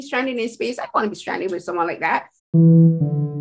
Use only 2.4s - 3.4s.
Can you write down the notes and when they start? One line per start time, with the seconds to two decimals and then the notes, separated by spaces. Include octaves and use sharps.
2.54 E3
3.00 D3